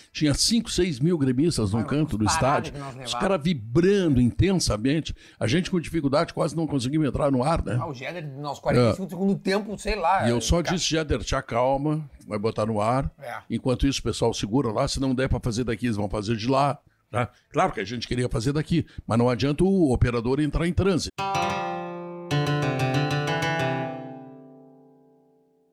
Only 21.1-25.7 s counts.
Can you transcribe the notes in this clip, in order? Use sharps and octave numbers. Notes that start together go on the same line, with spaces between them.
G3
F3
G3
F3
D3
D3
C3
C3
D3
D3
E3
E3
C3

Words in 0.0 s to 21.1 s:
Tinha 5, 6 mil gremistas num canto do estádio. nós Os caras vibrando intensamente. A gente com dificuldade quase não conseguimos entrar no ar, né? Ah, o Géder, nos 45 do segundo tempo, sei lá. E eu só cara, disse, Jader, te acalma, vai botar no ar. É. Enquanto isso, o pessoal segura lá. Se não der para fazer daqui, eles vão fazer de lá. Tá? Claro que a gente queria fazer daqui, mas não adianta o operador entrar em transe,